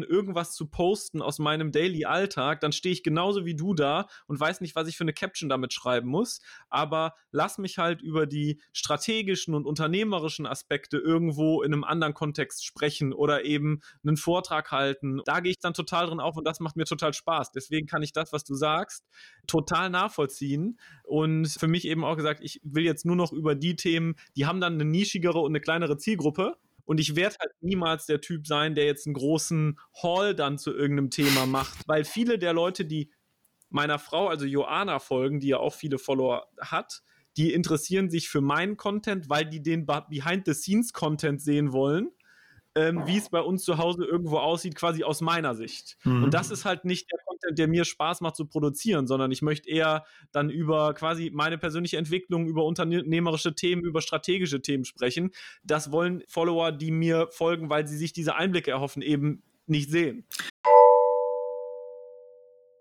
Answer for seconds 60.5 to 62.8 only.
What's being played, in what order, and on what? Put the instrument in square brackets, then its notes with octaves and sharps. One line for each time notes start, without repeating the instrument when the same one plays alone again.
[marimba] B4 D5 A5 B5